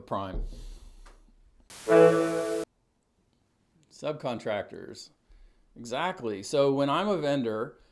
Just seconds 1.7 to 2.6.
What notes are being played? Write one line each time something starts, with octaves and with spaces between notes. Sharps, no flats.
A2 E3